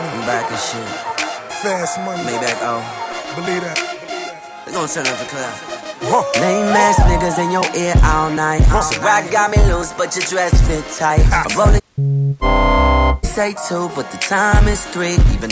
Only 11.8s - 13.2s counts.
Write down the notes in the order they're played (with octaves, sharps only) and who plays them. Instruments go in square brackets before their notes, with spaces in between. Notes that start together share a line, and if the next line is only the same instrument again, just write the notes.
[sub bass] C#3
[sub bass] E1 [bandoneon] G2 C3 C6
[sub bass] C2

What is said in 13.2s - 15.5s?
say two, but the time is three. Even